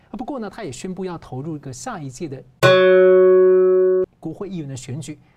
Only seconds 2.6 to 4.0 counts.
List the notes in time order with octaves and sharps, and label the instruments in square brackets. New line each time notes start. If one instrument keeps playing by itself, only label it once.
[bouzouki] F#3